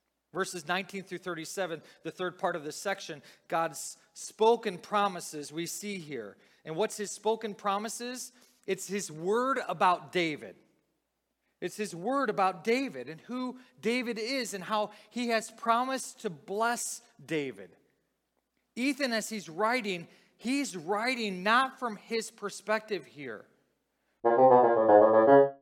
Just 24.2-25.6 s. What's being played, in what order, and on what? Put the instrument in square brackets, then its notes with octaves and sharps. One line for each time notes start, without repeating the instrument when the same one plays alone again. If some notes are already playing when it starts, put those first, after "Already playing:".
[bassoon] A#2
C3
B2
A#2
A2
G#2
A2
A2
C#3